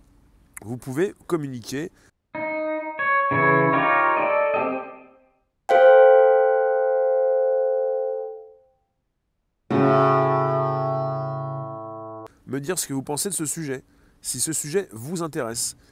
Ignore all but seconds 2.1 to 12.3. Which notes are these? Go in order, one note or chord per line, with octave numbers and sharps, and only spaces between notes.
D#4
C#5
C#3 E3 E4 C#5
D#4 F4 G4 A#4 C#5
A4 D5 D#5
C4 G4 D#5
A4 C5 F5 G5
A2 C#3 F#4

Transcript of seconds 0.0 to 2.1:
vous pouvez communiquer,